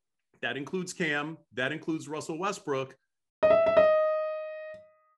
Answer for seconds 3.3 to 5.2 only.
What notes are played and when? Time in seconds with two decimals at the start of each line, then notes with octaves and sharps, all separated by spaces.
3.43 D#5
3.50 E5
3.66 E5
3.77 D#5